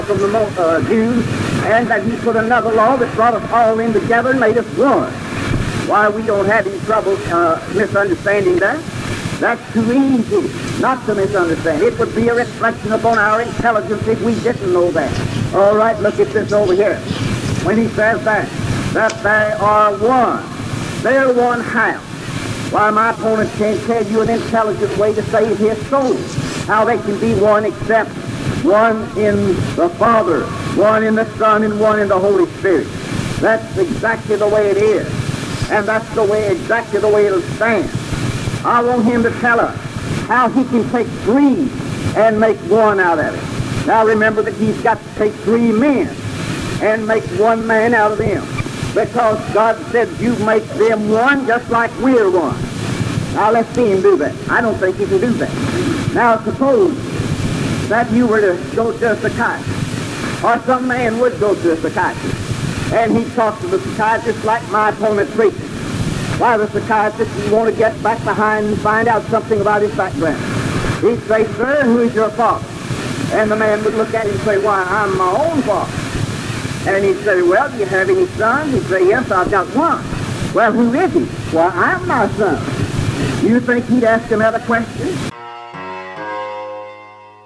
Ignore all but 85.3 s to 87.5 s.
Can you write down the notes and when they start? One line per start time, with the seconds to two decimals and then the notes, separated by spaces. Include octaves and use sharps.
85.31 A#2
85.74 F#2
86.16 G#2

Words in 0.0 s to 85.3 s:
from the uh, Jews, and that he put another law that brought us all in together and made us one. Why we don't have any trouble uh, misunderstanding that? That's too easy not to misunderstand. It would be a reflection upon our intelligence if we didn't know that. All right, look at this over here. When he says that, that they are one. They're one house. Why, my opponent can't tell you an intelligent way to save his soul. How they can be one except one in the Father, one in the Son, and one in the Holy Spirit. That's exactly the way it is. And that's the way, exactly the way it'll stand. I want him to tell us how he can take three and make one out of it. Now remember that he's got to take three men and make one man out of them. Because God said you make them one just like we're one. Now let's see him do that. I don't think he can do that. Now suppose that you were to go to a psychiatrist, or some man would go to a psychiatrist, and he'd talk to the psychiatrist like my opponent preaches. Why, the psychiatrist would want to get back behind and find out something about his background. He'd say, sir, who is your father? And the man would look at him and say, why, I'm my own father. And he'd say, well, do you have any sons? He'd say, yes, I've got one. Well, who is he? Well, I'm my son. You think he'd ask another question?